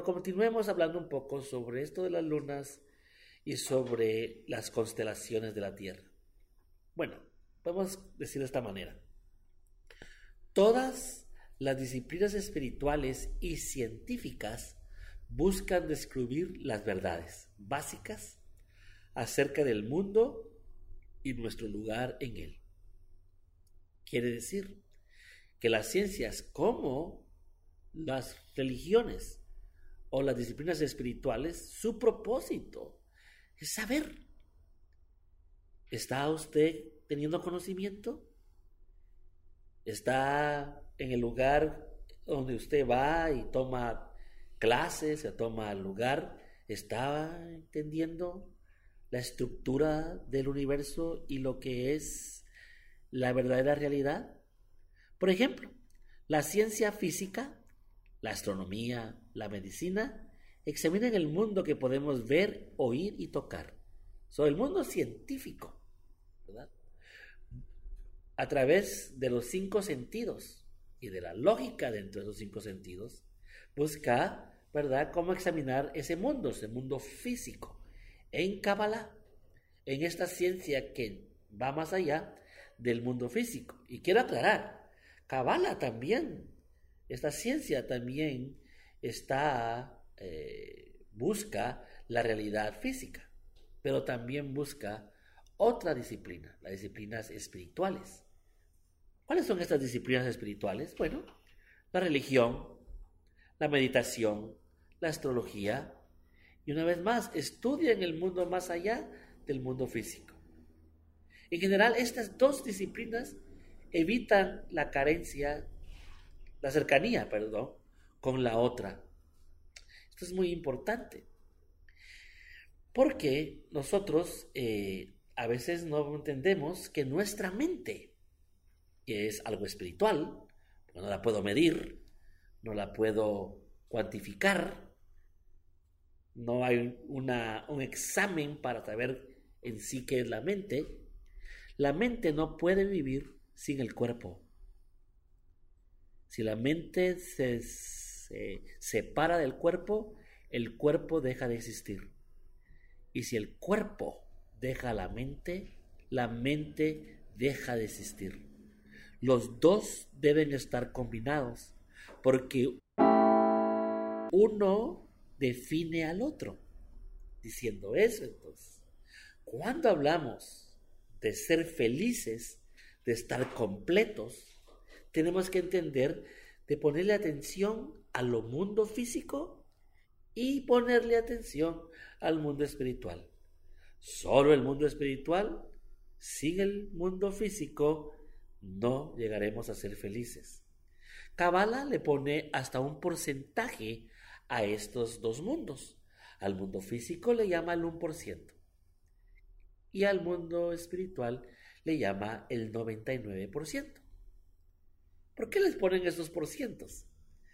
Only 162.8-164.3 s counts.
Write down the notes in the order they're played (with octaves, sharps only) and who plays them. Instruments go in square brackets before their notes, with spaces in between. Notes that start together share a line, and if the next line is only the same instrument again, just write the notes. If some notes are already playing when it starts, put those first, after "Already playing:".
[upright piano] A3 C#4 E4 G4